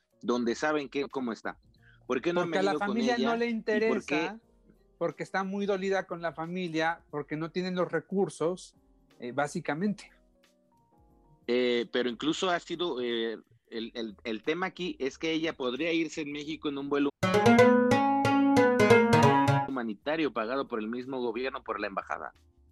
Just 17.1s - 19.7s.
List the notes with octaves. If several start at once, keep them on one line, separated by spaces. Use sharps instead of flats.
F#3
G#3
A#3
B3
C#4
C#4
B3
G#3
A#3
D#3
C#3
C#3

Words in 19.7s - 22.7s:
humanitario pagado por el mismo gobierno, por la embajada.